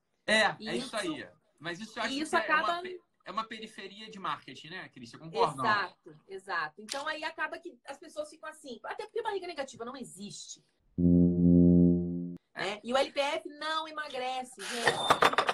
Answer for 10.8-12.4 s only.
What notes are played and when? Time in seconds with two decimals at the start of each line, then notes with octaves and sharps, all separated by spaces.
10.98 F2
11.37 F2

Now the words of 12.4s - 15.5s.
É. Né? E o LPF não emagrece, gente.